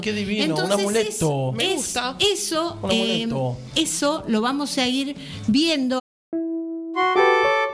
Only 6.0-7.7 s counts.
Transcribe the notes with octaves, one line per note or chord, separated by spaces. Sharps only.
E4
F#4 C6
F#4 G4 A4 B4 D6
C#5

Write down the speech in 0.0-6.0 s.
qué divino, un Entonces, amuleto. es- Me es- gusta. Eso, Un eh, amuleto. eso lo vamos a ir viendo